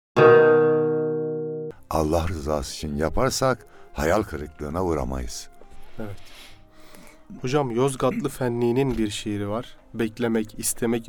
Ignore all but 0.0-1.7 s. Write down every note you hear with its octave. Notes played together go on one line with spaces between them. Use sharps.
B2 D#3